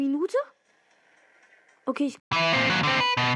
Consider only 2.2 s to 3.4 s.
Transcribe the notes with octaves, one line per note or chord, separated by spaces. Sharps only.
E3 E4
A#2 C4
D#2 F#3
D3 C4
B4
B2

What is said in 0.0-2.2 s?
Minute? Okay, ich